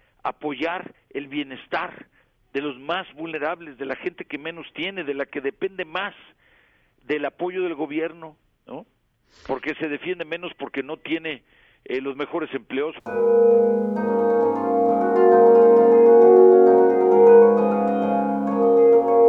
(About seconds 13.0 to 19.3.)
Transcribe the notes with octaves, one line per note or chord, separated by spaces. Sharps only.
A#2 G#3 B4
A#2 G#3
G#2 F3 A#3 D#4
C#4
D#4
C#4
G#2 F3 A#3 D#4
F4
A#2 F3 G#3
F#4
F4
A#2 F3 G#3 D#4
C#4
F4
D#4
C#3 F3 A#3 F4
G#4
F#4
C#3 F3 A#3 F#4
C#4
C#4
G#2 F3 G#3 D#4
F#4
G#4
A#4
G#2 F3 G#3 A#4
B4
C#5
C#3 F3 G#3 D#5
F5
D#5
C#3 F3 G#3
A#2 F3 A#3 C#5
D#5
G#4
A#2 F3 A#3 A#4
C#5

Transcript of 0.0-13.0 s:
apoyar el bienestar de los más vulnerables, de la gente que menos tiene, de la que depende más del apoyo del gobierno, ¿no? Porque se defiende menos porque no tiene eh, los mejores empleos,